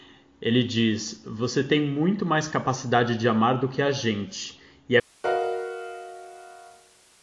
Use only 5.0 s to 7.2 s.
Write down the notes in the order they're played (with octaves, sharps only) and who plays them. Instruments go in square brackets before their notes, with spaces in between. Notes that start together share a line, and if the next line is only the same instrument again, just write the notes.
[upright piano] F#4 A#4 B4 D#5 F5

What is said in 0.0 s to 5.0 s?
Ele diz: "Você tem muito mais capacidade de amar do que a gente, e é